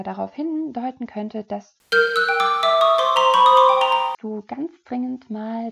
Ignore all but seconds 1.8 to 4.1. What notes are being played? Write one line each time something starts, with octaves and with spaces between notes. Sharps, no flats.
A#4 F6 G6
E6 F#6
G5
D6 E6
E5 D6 E6
C#6 D#6
C5 C6 D6
A#5 C6
C5 B5 C#6
D#6
C6 D6
G5
A#5 C6
A#5